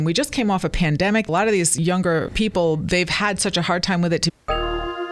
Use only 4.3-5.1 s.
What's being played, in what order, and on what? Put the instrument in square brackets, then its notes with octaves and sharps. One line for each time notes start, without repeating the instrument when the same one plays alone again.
[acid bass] D#1 [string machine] F4 [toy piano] A#4 D#5 G5 [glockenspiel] D#6 G#6 F7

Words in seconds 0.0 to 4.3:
We just came off a pandemic. A lot of these younger people, they've had such a hard time with it to